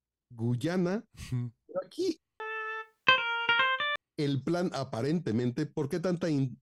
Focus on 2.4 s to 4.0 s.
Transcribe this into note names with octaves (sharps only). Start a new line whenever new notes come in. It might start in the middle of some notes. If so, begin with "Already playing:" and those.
Already playing: A4
C5
A#4
A#4
C5
D5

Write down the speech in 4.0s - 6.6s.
el plan aparentemente, ¿por qué tanta